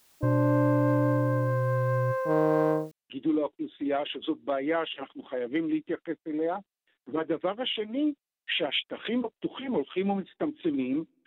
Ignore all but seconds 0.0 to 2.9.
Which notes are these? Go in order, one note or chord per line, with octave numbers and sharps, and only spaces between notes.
B2 D4 C5
D#3